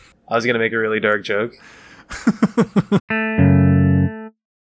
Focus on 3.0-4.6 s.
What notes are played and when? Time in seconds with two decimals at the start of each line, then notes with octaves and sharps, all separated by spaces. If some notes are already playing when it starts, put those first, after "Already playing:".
3.10 A3
3.38 F#2 C#3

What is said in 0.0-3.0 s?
I was gonna make a really dark joke.